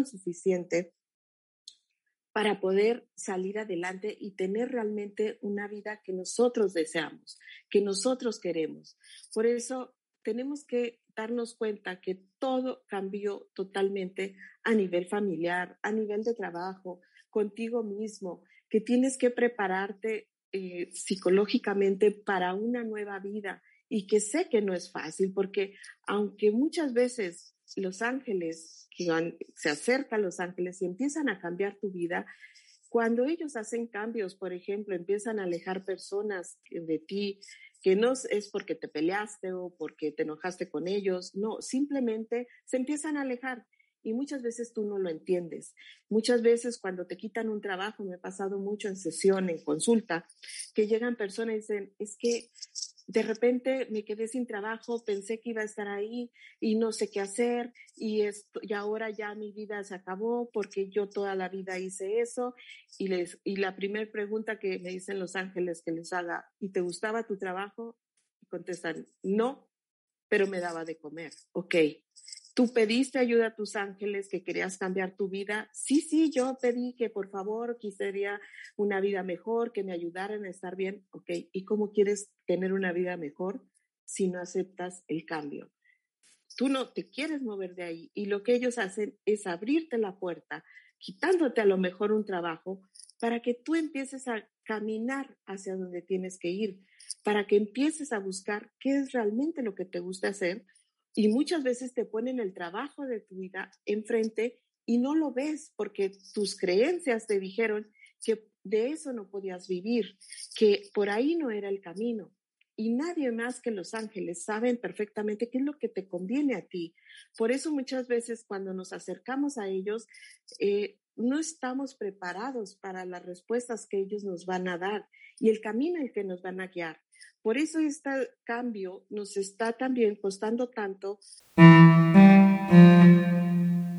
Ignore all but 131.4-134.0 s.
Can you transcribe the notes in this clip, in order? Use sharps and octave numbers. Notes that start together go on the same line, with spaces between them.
E3
G3
F3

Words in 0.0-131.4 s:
suficiente para poder salir adelante y tener realmente una vida que nosotros deseamos, que nosotros queremos. Por eso tenemos que darnos cuenta que todo cambió totalmente a nivel familiar, a nivel de trabajo, contigo mismo, que tienes que prepararte eh, psicológicamente para una nueva vida. Y que sé que no es fácil porque aunque muchas veces los ángeles, se acercan los ángeles y empiezan a cambiar tu vida, cuando ellos hacen cambios, por ejemplo, empiezan a alejar personas de ti, que no es porque te peleaste o porque te enojaste con ellos, no, simplemente se empiezan a alejar y muchas veces tú no lo entiendes. Muchas veces cuando te quitan un trabajo, me ha pasado mucho en sesión, en consulta, que llegan personas y dicen, es que de repente me quedé sin trabajo, pensé que iba a estar ahí y no sé qué hacer y, esto, y ahora ya mi vida se acabó porque yo toda la vida hice eso y, les, y la primera pregunta que me dicen los ángeles que les haga, ¿y te gustaba tu trabajo? Y contestan, no, pero me daba de comer. Ok, Tú pediste ayuda a tus ángeles que querías cambiar tu vida. Sí, sí, yo pedí que por favor quisiera una vida mejor, que me ayudaran a estar bien. Ok, ¿y cómo quieres tener una vida mejor si no aceptas el cambio? Tú no te quieres mover de ahí y lo que ellos hacen es abrirte la puerta, quitándote a lo mejor un trabajo para que tú empieces a caminar hacia donde tienes que ir, para que empieces a buscar qué es realmente lo que te gusta hacer y muchas veces te ponen el trabajo de tu vida enfrente y no lo ves porque tus creencias te dijeron que de eso no podías vivir, que por ahí no era el camino. Y nadie más que los ángeles saben perfectamente qué es lo que te conviene a ti. Por eso muchas veces cuando nos acercamos a ellos, eh, no estamos preparados para las respuestas que ellos nos van a dar y el camino en que nos van a guiar. Por eso este cambio nos está también costando tanto